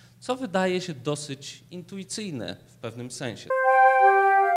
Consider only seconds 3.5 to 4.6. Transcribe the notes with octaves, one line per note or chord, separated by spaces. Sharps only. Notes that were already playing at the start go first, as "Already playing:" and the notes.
Already playing: C5
G5
G4
F5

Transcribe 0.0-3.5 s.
Co wydaje się dosyć intuicyjne w pewnym sensie.